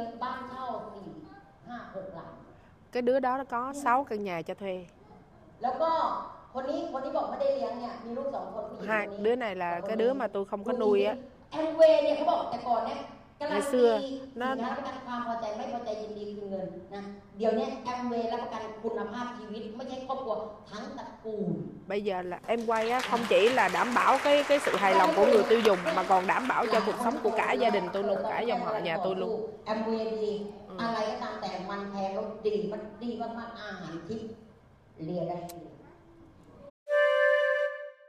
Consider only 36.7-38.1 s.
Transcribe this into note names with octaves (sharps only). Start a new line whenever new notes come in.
C5 D5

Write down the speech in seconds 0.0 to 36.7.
บ้านเช่าสี่ห้าหกหลัง cái đứa đó nó có 6 căn nhà cho thuê แล้วก็ คนนี้คนที่บอกไม่ได้เลี้ยงเนี่ยมีลูกสองคนผู้หญิง hai คนนี้ đứa này là cái đứa mà tôi không có nuôi á แอมเวย์เนี่ยเขาบอกแต่ก่อนเนี่ยการัน ngày ตี xưa สิ nó นค้าประกันความพอใจไม่พอใจยินดีคืนเงินนะ เดี๋ยวเนี้แอมเวย์รับประกันคุณภาพชีวิต ไม่ใช่ครอบครัวทั้งตระกูล bây giờ là em quay á không chỉ là đảm bảo cái cái sự hài lòng của người tiêu dùng mà còn đảm bảo cho cuộc sống của cả gia đình tôi luôn cả dòng họ nhà tôi luôn แอมเวย์ดีอะไรก็ตามแต่มันแพงแล้วดีมันดีมากๆอาหารทิพย์เรียนได้